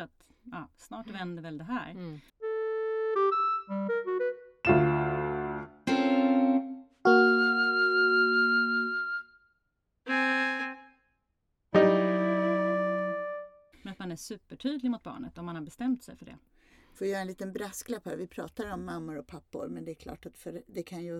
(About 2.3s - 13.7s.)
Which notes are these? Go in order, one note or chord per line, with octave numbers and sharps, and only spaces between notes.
A4
G4
E6
G3
A#4
F#4
B4
D2 F4 E7
C4 C#4 F4 A4 A#4
A#3 F#4 F6
C4 G#5
F#3 G3 D#4 E4 D5